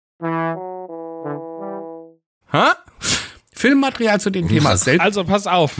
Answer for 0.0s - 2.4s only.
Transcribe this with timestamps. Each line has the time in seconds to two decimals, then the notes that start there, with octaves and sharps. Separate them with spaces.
0.21 E3
0.55 F#3
0.89 E3
1.23 D3
1.58 G3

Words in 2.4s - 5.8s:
Ha? Filmmaterial zu dem Thema selbst. Also pass auf.